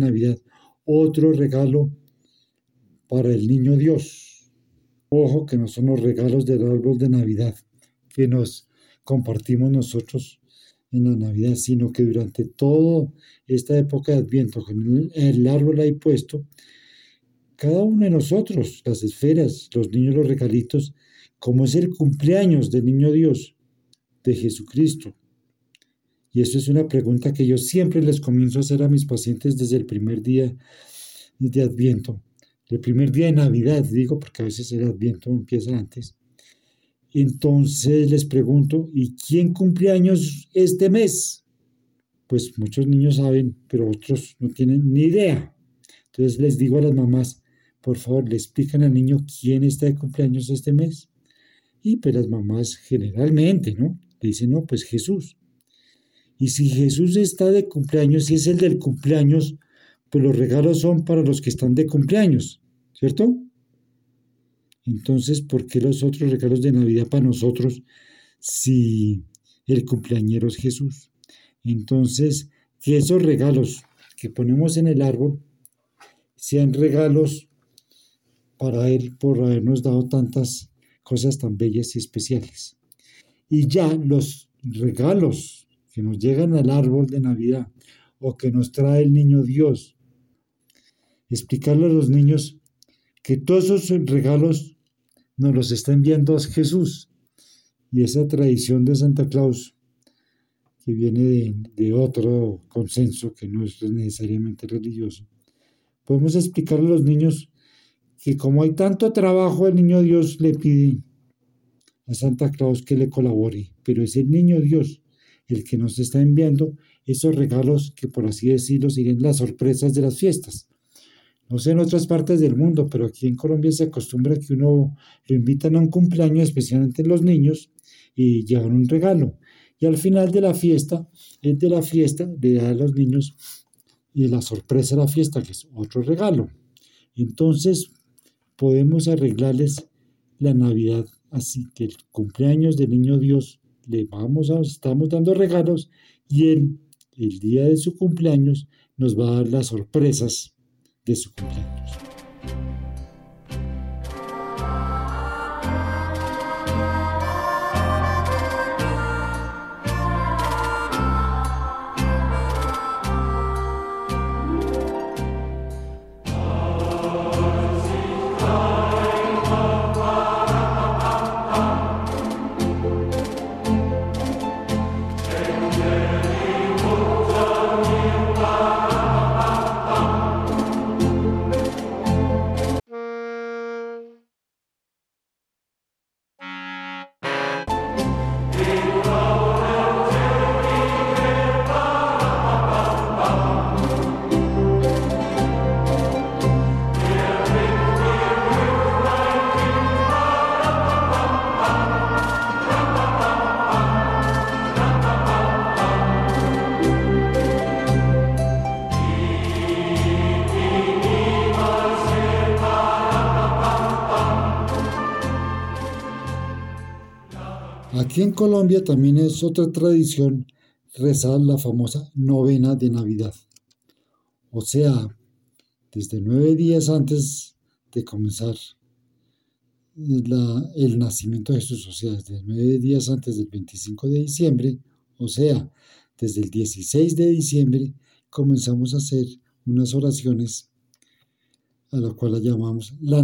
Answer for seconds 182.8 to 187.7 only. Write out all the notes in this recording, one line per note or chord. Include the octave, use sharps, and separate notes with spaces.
A#3
F#3 C#4
C#3 E3 D4 E4 C5 G#5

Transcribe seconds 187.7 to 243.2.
Colombia también es otra tradición rezar la famosa novena de Navidad. O sea, desde nueve días antes de comenzar el nacimiento de Jesús, o sea, desde nueve días antes del 25 de diciembre, o sea, desde el 16 de diciembre, comenzamos a hacer unas oraciones a la cual la llamamos la